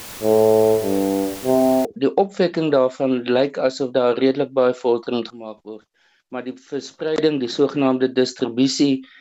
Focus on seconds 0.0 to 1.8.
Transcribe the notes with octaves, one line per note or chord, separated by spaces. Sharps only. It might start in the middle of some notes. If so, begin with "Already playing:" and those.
A2
G2
C3